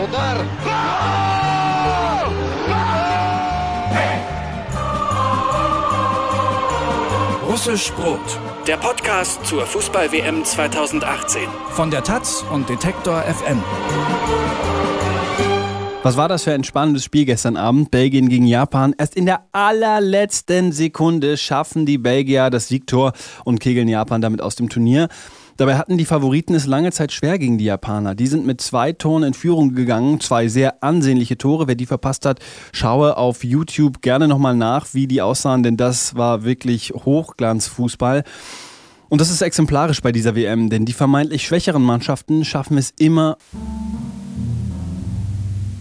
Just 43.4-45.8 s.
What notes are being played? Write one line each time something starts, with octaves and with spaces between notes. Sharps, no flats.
C#2 G3 A3
C#3 G3 A#3
E2 A#2 G3
F1 E2 F#3 C4
G1 C#2 G2 A#2